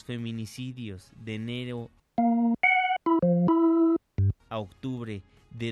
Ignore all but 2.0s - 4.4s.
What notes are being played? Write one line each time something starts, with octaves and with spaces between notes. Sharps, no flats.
A#3
F#5
E4
F3
E4
G2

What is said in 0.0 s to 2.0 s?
feminicidios de enero